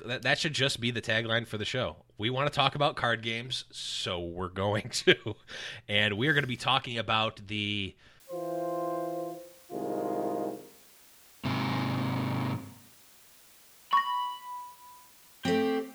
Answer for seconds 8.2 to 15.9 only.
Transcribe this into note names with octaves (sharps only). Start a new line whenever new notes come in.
E3 F4 C5
C2 D#3 G#3 F4
G#2 C3
B5 C#6 A#6
A3 C4 G4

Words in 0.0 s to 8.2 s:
That, that should just be the tagline for the show. We want to talk about card games, so we're going to. And we are going to be talking about the.